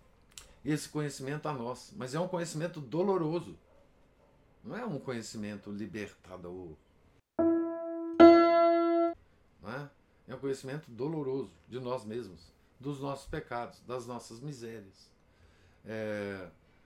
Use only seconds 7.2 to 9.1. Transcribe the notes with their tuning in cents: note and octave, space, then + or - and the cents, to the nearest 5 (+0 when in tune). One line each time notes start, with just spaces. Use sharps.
E4 +15
E4 +40